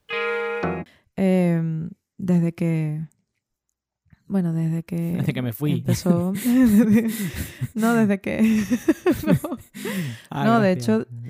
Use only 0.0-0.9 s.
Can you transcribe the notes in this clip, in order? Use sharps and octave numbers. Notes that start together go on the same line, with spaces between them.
G#3 G#4 A#4
F2 E3 F#3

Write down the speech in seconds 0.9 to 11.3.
em, desde que, bueno, desde que... Desde que me fui. Empezó... no, desde que... Ah, no, de hecho,